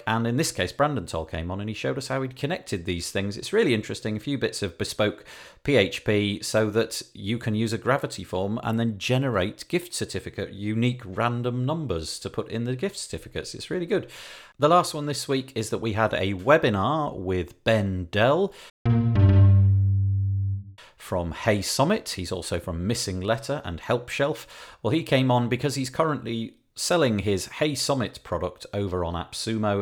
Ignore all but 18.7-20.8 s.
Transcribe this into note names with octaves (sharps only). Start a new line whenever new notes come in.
A#2
G2
G2